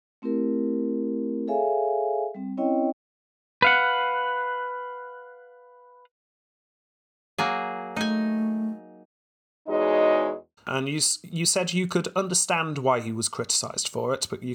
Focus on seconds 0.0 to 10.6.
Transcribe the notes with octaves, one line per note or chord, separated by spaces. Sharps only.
A3 C4 E4 G4 A#4
G#4 A4 C#5 E5 F5 G#5
G3 C4
C4 C#4 E4 C#5 D#5 G5
B4 F5 F#5
F#3 A#3 G#4
A3 D#4 G#5
E2 G#3 D#4 F#4 C#5 D#5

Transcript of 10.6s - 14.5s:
And you you said you could understand why he was criticised for it, but you